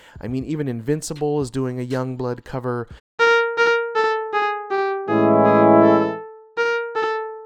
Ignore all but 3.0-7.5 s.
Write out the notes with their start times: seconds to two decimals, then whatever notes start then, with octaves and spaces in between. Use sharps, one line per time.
3.20 A#4
3.58 A#4
3.96 A4
4.33 G#4
4.71 G4
5.07 A2 E3 G#3 C#4 E4 G#4
5.45 G#4
5.83 A4
6.58 A#4
6.95 A4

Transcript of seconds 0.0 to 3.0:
I mean, even Invincible is doing a Youngblood cover.